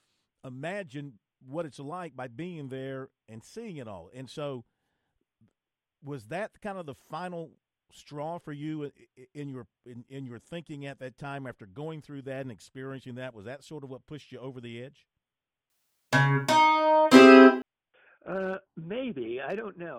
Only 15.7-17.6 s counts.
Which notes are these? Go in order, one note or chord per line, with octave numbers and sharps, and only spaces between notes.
C#3
D#4
C4 E4 G4 G#4